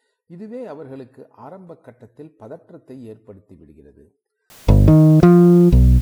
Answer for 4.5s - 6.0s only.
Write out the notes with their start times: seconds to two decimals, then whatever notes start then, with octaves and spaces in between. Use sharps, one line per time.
4.68 G1
4.88 D#3
5.23 F3
5.72 B1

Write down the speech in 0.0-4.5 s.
இதுவே அவர்களுக்கு ஆரம்ப கட்டத்தில் பதற்றத்தை ஏற்படுத்தி விடுகிறது.